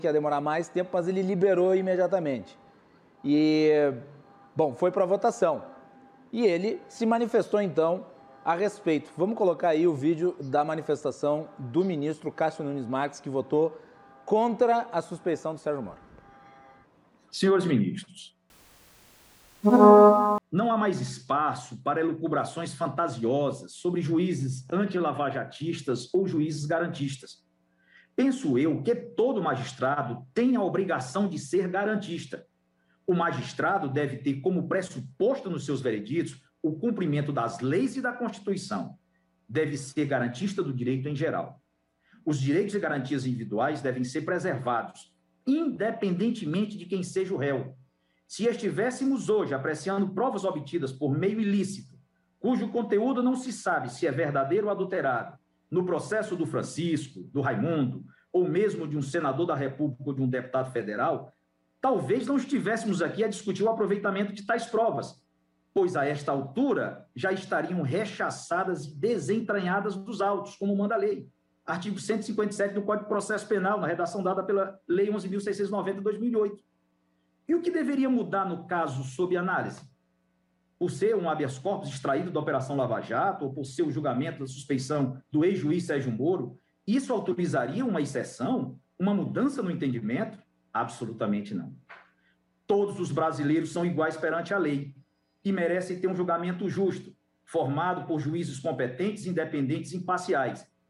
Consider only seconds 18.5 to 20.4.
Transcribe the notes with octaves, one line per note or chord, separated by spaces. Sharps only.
G#3
B3
G#3